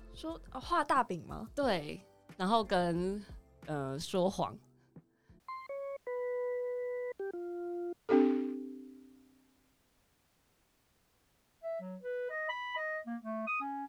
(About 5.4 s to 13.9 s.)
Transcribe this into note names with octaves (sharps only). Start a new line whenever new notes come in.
C6
C#5
B4
G4
F4
C4 D4 G4 A4
E5
F#3
B4
D#5
B5
D#5
A#3
A3
D#6
C#4